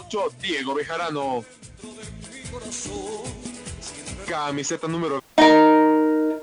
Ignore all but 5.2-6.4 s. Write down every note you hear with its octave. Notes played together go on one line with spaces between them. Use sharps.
D#4 A#4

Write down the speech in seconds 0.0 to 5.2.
8, Diego Bejarano. Camiseta número